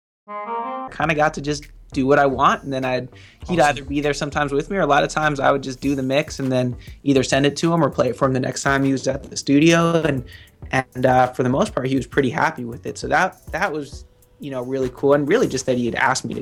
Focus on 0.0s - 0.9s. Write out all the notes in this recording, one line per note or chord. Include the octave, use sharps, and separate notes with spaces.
G#3
A#3
C4